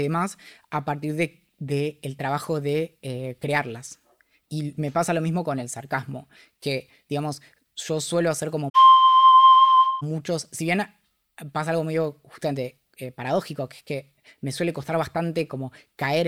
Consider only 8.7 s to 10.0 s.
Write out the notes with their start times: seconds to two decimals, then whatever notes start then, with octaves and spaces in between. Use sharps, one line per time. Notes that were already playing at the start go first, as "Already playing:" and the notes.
8.75 C6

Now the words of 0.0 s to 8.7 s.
demás a partir del de, el trabajo de eh, crearlas. Y me pasa lo mismo con el sarcasmo, que digamos, yo suelo hacer como